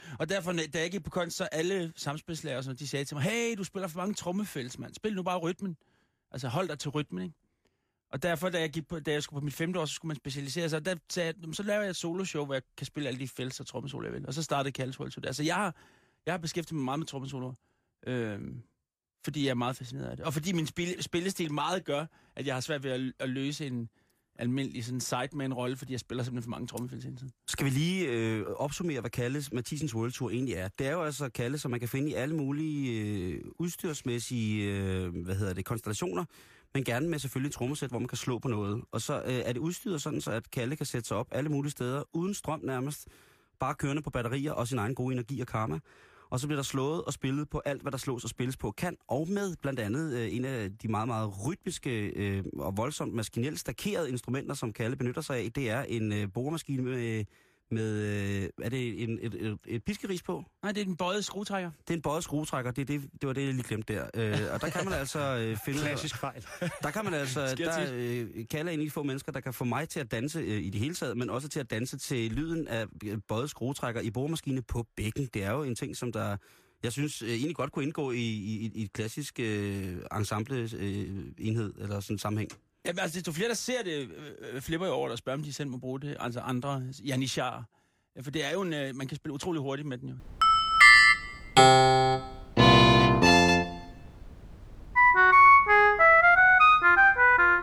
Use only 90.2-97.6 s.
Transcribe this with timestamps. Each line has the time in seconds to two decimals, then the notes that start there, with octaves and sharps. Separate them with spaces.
90.41 E6
90.80 D6 E6 A6 B6 C7 G7
91.57 C3
92.57 C2 A#2 B3 F4
93.22 F2 F5 A5
94.96 B5
95.16 F#4
95.32 C#6
95.68 G#4
96.00 E5
96.23 F5
96.36 F#5
96.60 D#6
96.83 F4
96.97 G5
97.18 B4
97.38 F4